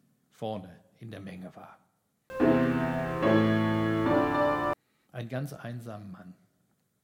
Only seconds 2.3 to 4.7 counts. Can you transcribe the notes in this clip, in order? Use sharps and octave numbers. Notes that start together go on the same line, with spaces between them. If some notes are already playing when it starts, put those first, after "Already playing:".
Already playing: C5
E2 C3 E3
A2 E3 C#5
F2 D3 D5
D5